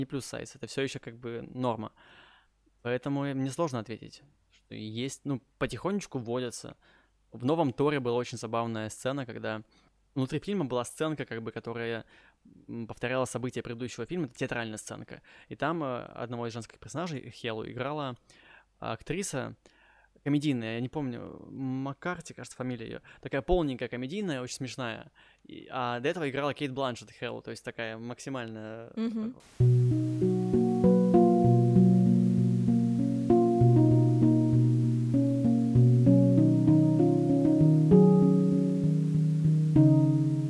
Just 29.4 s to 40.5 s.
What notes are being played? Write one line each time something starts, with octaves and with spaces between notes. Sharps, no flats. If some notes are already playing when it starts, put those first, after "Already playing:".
B2
B2 D#4
F#3 F#4
A#3 F#4
F#3 B4
A#3 F4
B2
F#3
A#3
B2
A#3
C#4
A#3 F4
B2
D#4
B2
A#3 D#4
B2
A#3
C#4
A#3
B2
F#3 C#4
D#3 D#4
D#3 D#4
C#4 F4
C#4
D#4
D#3
F#3 G#4
C#4
C#4
D#3
D#3
D#3
C#3 D#4